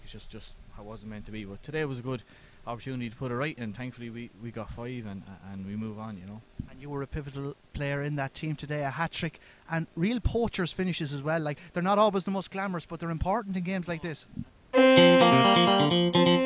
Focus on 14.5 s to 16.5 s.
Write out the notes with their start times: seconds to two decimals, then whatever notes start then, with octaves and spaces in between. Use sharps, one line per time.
14.74 C4
14.97 F3
15.21 F3 A#3
15.32 C3
15.45 G3
15.56 F3
15.67 G3
15.80 D3
15.91 F3
16.15 F3 C4
16.26 F3